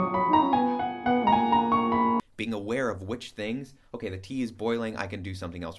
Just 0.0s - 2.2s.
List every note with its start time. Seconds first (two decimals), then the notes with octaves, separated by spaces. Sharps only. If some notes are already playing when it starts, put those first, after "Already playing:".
Already playing: F#3 C#6 D#6
0.14 B5
0.29 D#4 A#5
0.41 C#4
0.53 B3 G#5
0.79 F#5
1.06 B3 F#5
1.25 G#3 A#5
1.32 A#3 G#5
1.52 A#5
1.72 C#6
1.92 B5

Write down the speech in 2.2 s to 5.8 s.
being aware of which things, okay, the tea is boiling, I can do something else